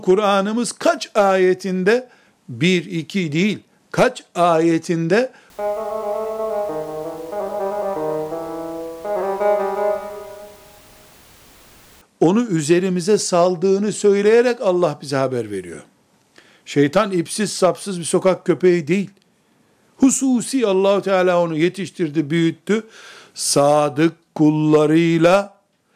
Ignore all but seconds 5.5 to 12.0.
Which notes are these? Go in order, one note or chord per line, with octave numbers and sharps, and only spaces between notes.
G#3
A3
G#3
A3
G#3
A3
A3
A3
G#3
D#3
D#3
E3
G#3
G3
G#3
G3
G#3
G3
D#3
E3
G#3
F#3
G3
G#3
G3
G#3